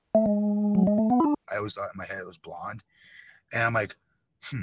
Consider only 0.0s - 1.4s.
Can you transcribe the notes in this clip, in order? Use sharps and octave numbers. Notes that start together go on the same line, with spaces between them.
A3
G#3
F#3
G#3
A3
B3
E4
D4